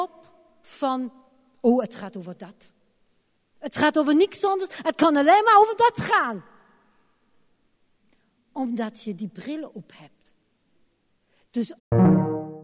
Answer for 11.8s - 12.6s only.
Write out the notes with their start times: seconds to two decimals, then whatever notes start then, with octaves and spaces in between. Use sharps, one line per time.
11.92 A#2
11.98 F#3
12.05 D#3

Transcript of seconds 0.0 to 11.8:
op van, oh, het gaat over dat. Het gaat over niks anders, het kan alleen maar over dat gaan. Omdat je die bril op hebt. Dus